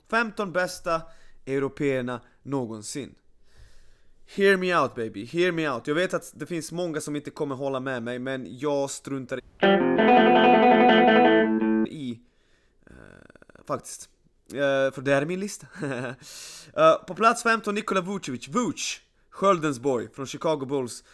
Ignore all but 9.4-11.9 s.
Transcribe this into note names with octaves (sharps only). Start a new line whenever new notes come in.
F3 G3
C3
C3 A3
B3
F3 A3
B3
C3 A3
B3
C3 A3
B3
F3 A3
B3
F3 A3
B3
E3 A3
B3
A2 A3
A2
A2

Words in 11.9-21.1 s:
i uh, faktiskt. Uh, för det här är min lista. uh, på plats 15, Nikola Vucevic, Vuc! Sköldens boy från Chicago Bulls.